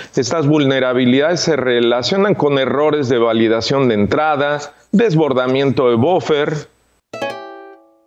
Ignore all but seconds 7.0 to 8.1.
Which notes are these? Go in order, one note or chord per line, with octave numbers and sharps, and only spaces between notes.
E5
C#4
G4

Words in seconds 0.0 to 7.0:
Estas vulnerabilidades se relacionan con errores de validación de entrada, desbordamiento de buffer,